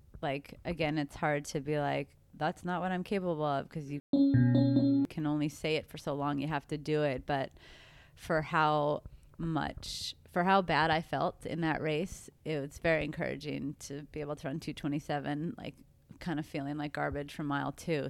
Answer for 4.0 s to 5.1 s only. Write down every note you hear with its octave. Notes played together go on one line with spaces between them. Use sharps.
C#4
B2
C#4
C#4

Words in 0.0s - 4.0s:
like, again, it's hard to be like, that's not what I'm capable of because you